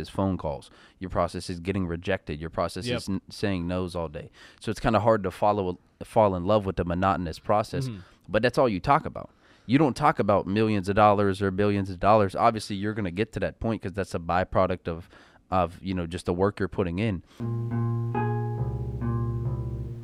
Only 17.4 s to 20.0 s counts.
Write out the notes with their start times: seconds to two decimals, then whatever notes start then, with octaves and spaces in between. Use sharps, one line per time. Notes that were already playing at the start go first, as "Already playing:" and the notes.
Already playing: A#2 G#3
17.71 A#2
18.14 A#2 G#4
18.58 C2
19.01 A#2
19.45 C2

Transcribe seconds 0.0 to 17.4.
is phone calls. Your process is getting rejected. Your process Yep. is n- saying no's all day. So it's kind of hard to follow fall in love with the monotonous process. Mm-hmm. But that's all you talk about. You don't talk about millions of dollars or billions of dollars. Obviously, you're going to get to that point because that's a byproduct of of you know just the work you're putting in.